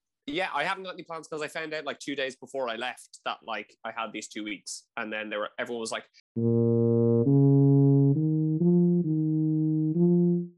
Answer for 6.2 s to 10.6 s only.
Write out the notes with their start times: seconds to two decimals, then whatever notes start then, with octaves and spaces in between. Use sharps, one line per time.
6.37 A#2
7.26 C#3
8.15 D#3
8.60 F3
9.05 D#3
9.95 F3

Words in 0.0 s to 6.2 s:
yeah, I haven't got any plans because I found out like two days before I left that like I had these two weeks, and then there were everyone was like,